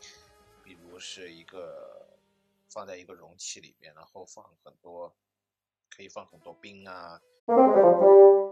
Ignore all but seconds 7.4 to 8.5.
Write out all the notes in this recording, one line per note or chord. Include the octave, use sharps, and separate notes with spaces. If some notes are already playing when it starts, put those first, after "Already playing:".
A#3
C4
G#3
G3
F3
G3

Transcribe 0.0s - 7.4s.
是一个放在一个容器里面，然后放很多，可以放很多冰啊。